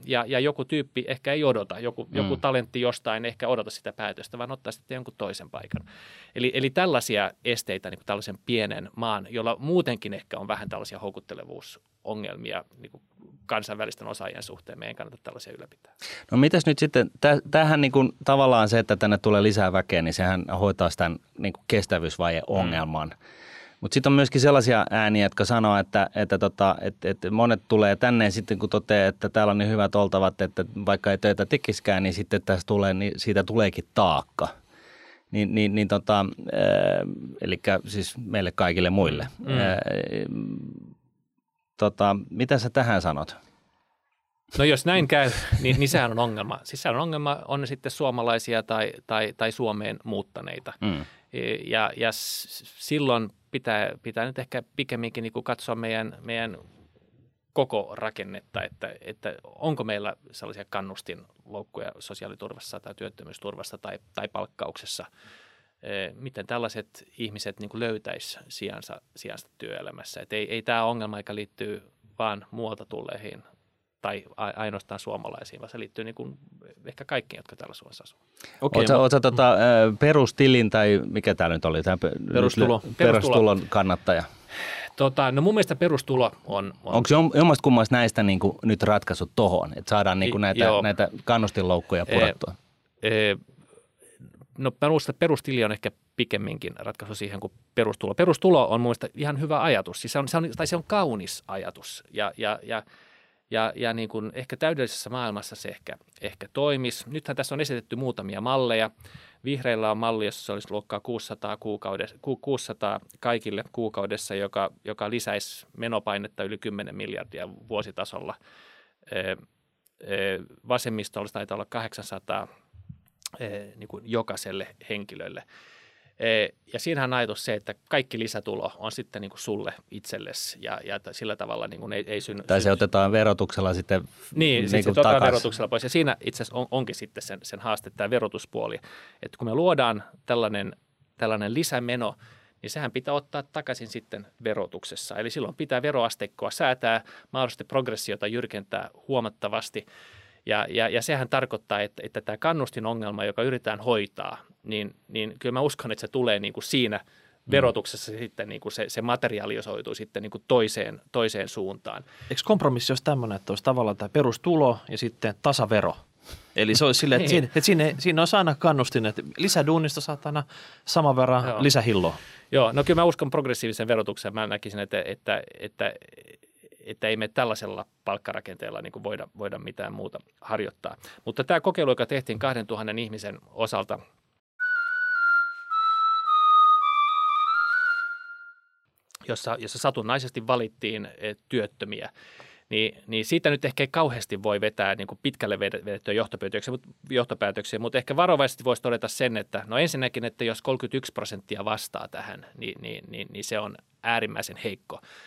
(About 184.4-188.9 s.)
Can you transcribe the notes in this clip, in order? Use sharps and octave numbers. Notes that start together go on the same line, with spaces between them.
F#6
F6
F#6
F6
E6
D#6
D6
D#6
D6
D#6
E6
F6
F#6
F6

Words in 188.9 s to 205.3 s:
jossa, jossa satunnaisesti valittiin eh, työttömiä, niin, niin siitä nyt ehkä ei kauheasti voi vetää niin kuin pitkälle vedettyä johtopäätöksiä, mutta, johtopäätöksiä, mutta ehkä varovaisesti voisi todeta sen, että no ensinnäkin, että jos 31 prosenttia vastaa tähän, niin, niin, niin, niin se on äärimmäisen heikko.